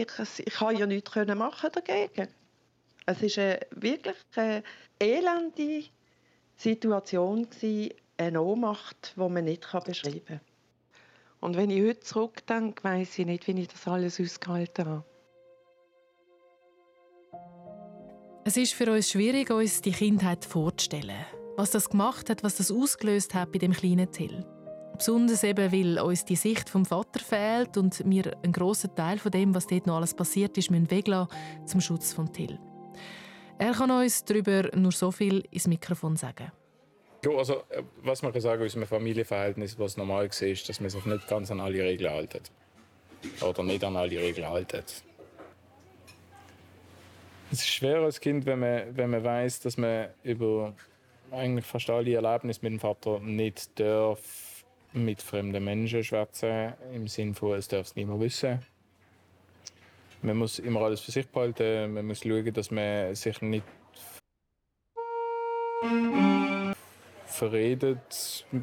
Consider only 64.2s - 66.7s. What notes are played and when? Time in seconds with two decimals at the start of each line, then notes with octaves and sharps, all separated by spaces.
64.98 A#4
65.82 A#3
66.12 G3 C#4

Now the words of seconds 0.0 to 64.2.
Ich, ich kann ja nichts machen dagegen. Es war eine, wirklich eine elende Situation, eine Ohnmacht, die man nicht beschreiben kann. Und wenn ich heute zurückdenke, weiss ich nicht, wie ich das alles ausgehalten habe. Es ist für uns schwierig, uns die Kindheit vorzustellen. Was das gemacht hat, was das ausgelöst hat bei dem kleinen Till. Besonders eben, weil uns die Sicht vom Vater fehlt und wir einen grossen Teil von dem, was dort noch alles passiert ist, müssen weglassen zum Schutz von Till. Er kann uns darüber nur so viel ins Mikrofon sagen. Ja, also, äh, was man kann sagen aus einem Familienverhältnis, was normal ist, ist, dass man sich nicht ganz an alle Regeln hält. Oder nicht an alle Regeln hält. Es ist schwer als Kind, wenn man, wenn man weiß, dass man über eigentlich fast alle Erlebnisse mit dem Vater nicht darf mit fremden Menschen schwätzen im Sinne von, es darf es niemand wissen. Man muss immer alles für sich behalten, man muss schauen, dass man sich nicht